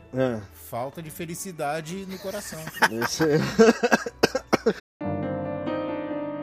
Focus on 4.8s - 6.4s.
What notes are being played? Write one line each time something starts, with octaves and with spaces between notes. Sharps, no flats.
G1 G2 D#3 A#3 D4
C4
D4
C4 D#4
D4
D4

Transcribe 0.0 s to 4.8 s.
É. Falta de felicidade no coração. Esse...